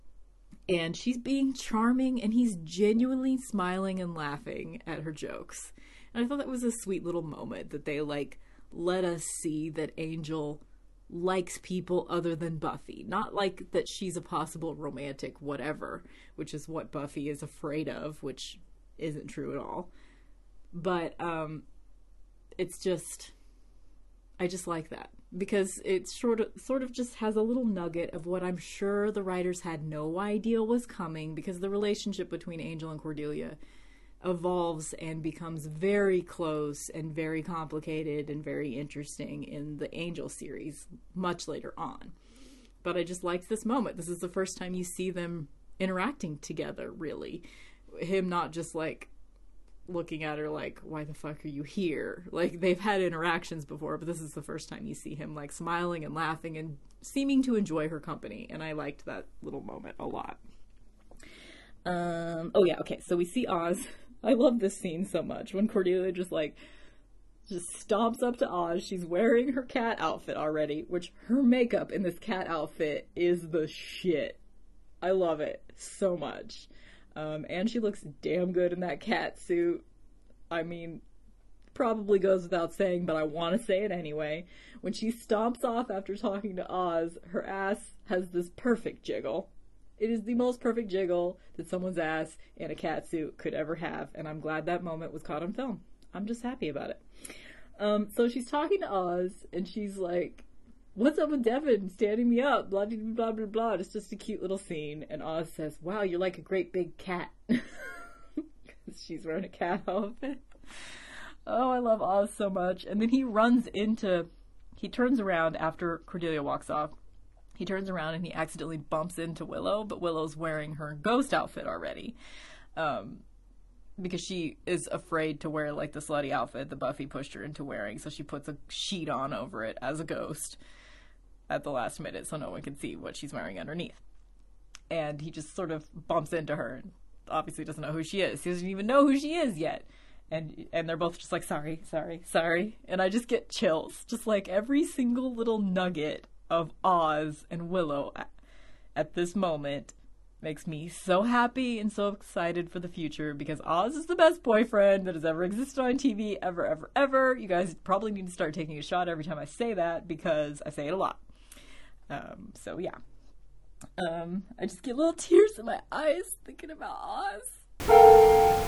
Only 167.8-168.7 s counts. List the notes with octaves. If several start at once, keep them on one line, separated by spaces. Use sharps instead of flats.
A4 A#4 F5 G5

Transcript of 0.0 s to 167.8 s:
And she's being charming and he's genuinely smiling and laughing at her jokes. And I thought that was a sweet little moment that they like let us see that Angel likes people other than Buffy. Not like that she's a possible romantic whatever, which is what Buffy is afraid of, which isn't true at all. But um it's just I just like that because it sort of sort of just has a little nugget of what I'm sure the writers had no idea was coming because the relationship between Angel and Cordelia evolves and becomes very close and very complicated and very interesting in the Angel series much later on. But I just liked this moment. This is the first time you see them interacting together, really. Him not just like looking at her like, why the fuck are you here? Like, they've had interactions before, but this is the first time you see him like smiling and laughing and seeming to enjoy her company. And I liked that little moment a lot. Um, oh yeah, okay, so we see Oz I love this scene so much when Cordelia just like just stomps up to Oz. She's wearing her cat outfit already, which her makeup in this cat outfit is the shit. I love it so much. Um, and she looks damn good in that cat suit. I mean, probably goes without saying, but I want to say it anyway. When she stomps off after talking to Oz, her ass has this perfect jiggle. It is the most perfect jiggle that someone's ass in a cat suit could ever have, and I'm glad that moment was caught on film. I'm just happy about it. Um, so she's talking to Oz, and she's like, What's up with Devon standing me up? Blah, blah, blah, blah, blah. It's just a cute little scene. And Oz says, Wow, you're like a great big cat. she's wearing a cat outfit. Oh, I love Oz so much. And then he runs into, he turns around after Cordelia walks off he turns around and he accidentally bumps into Willow, but Willow's wearing her ghost outfit already. Um, because she is afraid to wear like the slutty outfit that Buffy pushed her into wearing, so she puts a sheet on over it as a ghost at the last minute so no one can see what she's wearing underneath. And he just sort of bumps into her and obviously doesn't know who she is. He doesn't even know who she is yet. And and they're both just like sorry, sorry, sorry. And I just get chills. Just like every single little nugget of Oz and Willow at this moment makes me so happy and so excited for the future because Oz is the best boyfriend that has ever existed on TV ever, ever, ever. You guys probably need to start taking a shot every time I say that because I say it a lot. Um, so yeah. Um, I just get little tears in my eyes thinking about Oz.